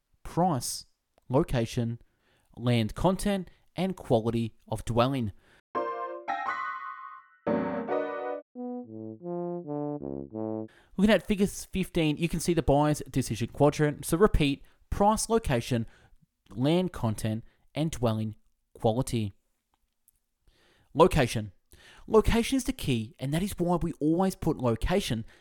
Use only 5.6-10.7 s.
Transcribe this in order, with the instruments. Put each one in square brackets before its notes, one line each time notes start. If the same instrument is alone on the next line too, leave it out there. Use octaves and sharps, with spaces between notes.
[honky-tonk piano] F4 A#4 C5 D5 C6
F5 G5 G#5 E6 A#6
C6 C#6 D#6 F#6 B6
E2 A2 F#3 A#3 C4 D4
D4 F#4 A#4 B4 D5 D#5
[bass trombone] B3
A2
F3
D3
C#2
A2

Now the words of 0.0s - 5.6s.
price, location, land content, and quality of dwelling.